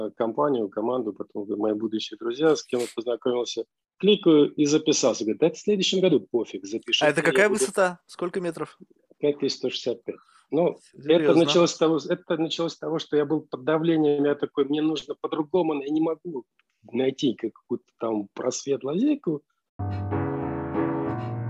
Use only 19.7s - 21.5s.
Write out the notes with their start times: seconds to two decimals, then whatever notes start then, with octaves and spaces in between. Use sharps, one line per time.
19.79 E1 G2
20.11 E2 C#3 E3
20.42 E1
20.74 E2 C#3 E3
21.06 G#1 A#2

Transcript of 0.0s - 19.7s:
компанию, команду, потом мои будущие друзья, с кем я познакомился. Кликаю и записался. Говорит, это в следующем году пофиг, запиши. А это какая буду... высота? Сколько метров? 5165. Ну, это началось, с того, это началось с того, что я был под давлением, я такой, мне нужно по-другому, я не могу найти какую-то там просвет, лазейку.